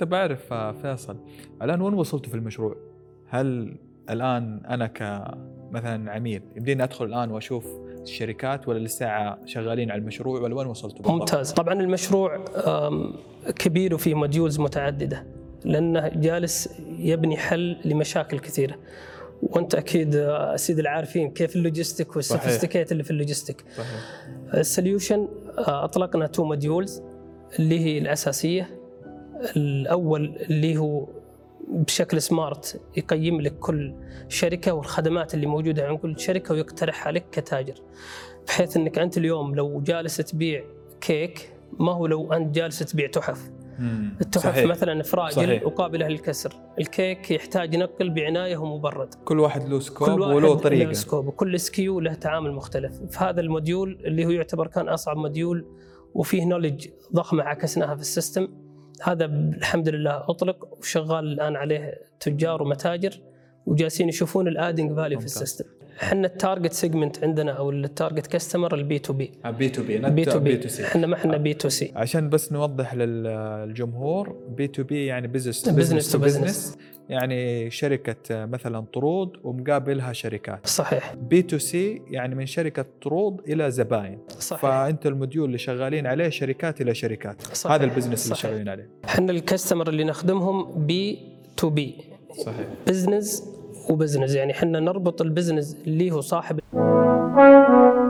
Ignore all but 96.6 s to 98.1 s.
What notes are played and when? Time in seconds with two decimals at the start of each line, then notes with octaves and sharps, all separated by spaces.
96.73 A2 E3 B3
97.35 C#4
97.66 B3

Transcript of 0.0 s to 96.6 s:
بعرف آه، فيصل الآن وين وصلتوا في المشروع؟ هل الآن أنا كمثلا عميل يمديني أدخل الآن وأشوف الشركات ولا لسه شغالين على المشروع ولا وين وصلتوا بالضبط؟ ممتاز. طبعا المشروع كبير وفيه modules متعددة. لأنه جالس يبني حل لمشاكل كثيرة. وأنت أكيد آه، سيد العارفين كيف ال logistic وال sophisticate اللي في ال logistic ال solution آه، أطلقنا two modules اللي هي الأساسية. الأول اللي هو بشكل smart يقيم لك كل شركة والخدمات اللي موجودة عند كل شركة ويقترحها لك كتاجر. بحيث إنك أنت اليوم لو جالس تبيع كيك ما هو لو أنت جالس تبيع تحف. التحف صحيح. مثلا fragile صحيح. وقابله للكسر الكيك يحتاج نقل بعناية ومبرد. كل واحد له scope وله له طريقة. scope وكل SKU له تعامل مختلف. فهذا ال module اللي هو يعتبر كان أصعب module وفيه knowledge ضخمة عكسناها في ال system. هذا الحمد لله أطلق وشغال الآن عليه تجار ومتاجر وجالسين يشوفون ال adding value في. ال system إحنا ال target segment عندنا أو ال target customer ال B to B B to B B to B إحنا ما إحنا B to C عشان بس نوضح للجمهور B to B يعني business business to. business يعني شركة مثلا طرود ومقابلها شركات. صحيح. B to C يعني من شركة طرود إلى زباين. صحيح. فأنت ال module اللي شغالين عليه شركات إلى شركات. صحيح. هذا ال business اللي صحيح. شغالين عليه. إحنا ال customer اللي نخدمهم B to B صحيح. business و business يعني إحنا نربط ال business اللي هو صاحب